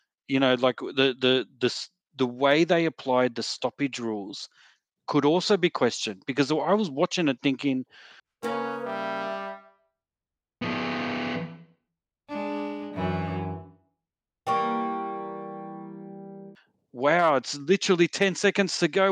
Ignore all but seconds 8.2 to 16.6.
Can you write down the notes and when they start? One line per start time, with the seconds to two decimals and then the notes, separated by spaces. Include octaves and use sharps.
8.43 C#3 A#3 C#4 B4
8.85 G3 E5
10.62 F3 B3
12.29 G#3 D4
12.94 F#2 E3
14.47 E3 G3 A#3 G5 C#6